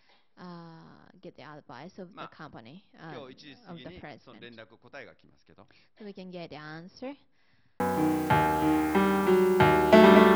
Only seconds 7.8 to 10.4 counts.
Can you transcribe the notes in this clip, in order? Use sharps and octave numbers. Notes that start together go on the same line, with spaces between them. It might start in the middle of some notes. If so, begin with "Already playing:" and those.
Already playing: F#2 F#3 B3
D#3
D#2
D#3
G3
F#3
D#2
F#3 A3
G3
A3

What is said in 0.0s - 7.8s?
uh, get the advice of the まあ company 今 uh, 日1時過ぎにその連絡、答えが来ますけど。so we can get the answer.